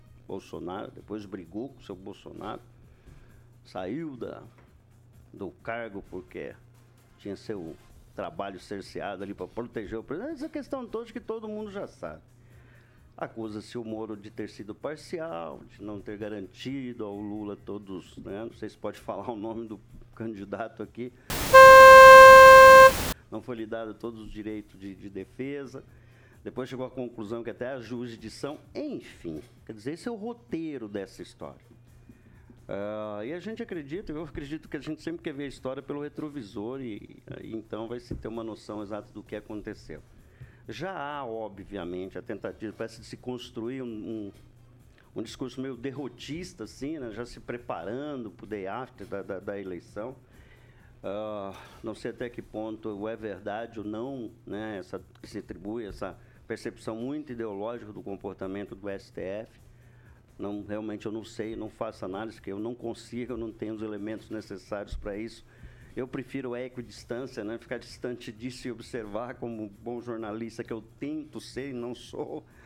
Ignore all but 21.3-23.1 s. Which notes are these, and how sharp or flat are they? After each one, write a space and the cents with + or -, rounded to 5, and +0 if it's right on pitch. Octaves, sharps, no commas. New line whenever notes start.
C5 +15